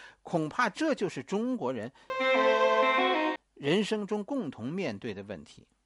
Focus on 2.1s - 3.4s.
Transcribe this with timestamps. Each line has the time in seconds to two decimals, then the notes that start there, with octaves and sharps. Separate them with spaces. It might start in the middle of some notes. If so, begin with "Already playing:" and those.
Already playing: C5
2.20 C4
2.35 A3
2.82 C4
2.99 F#4
3.14 D#4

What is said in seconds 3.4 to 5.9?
人生中共同面对的问题。